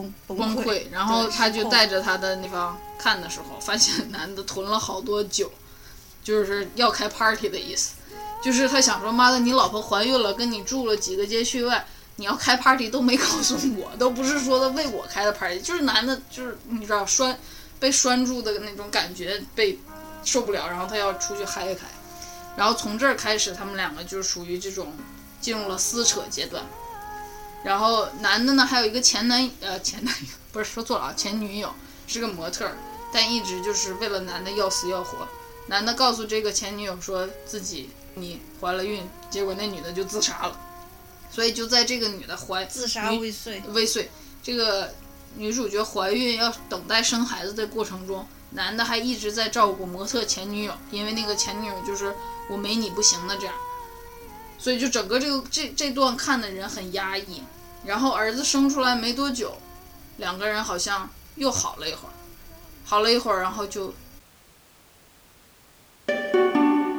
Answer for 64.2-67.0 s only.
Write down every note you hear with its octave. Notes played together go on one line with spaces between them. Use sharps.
D5
F#4
D4